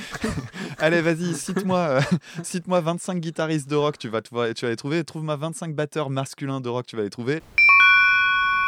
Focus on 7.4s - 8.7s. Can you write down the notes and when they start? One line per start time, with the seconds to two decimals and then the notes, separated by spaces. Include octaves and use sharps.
7.58 D7
7.69 C#6
7.80 F#6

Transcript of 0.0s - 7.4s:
Allez, vas-y, cite-moi cite-moi 25 guitaristes de rock, tu vas, tu vas, vas les trouver. Trouve-moi 25 batteurs masculins de rock, tu vas les trouver.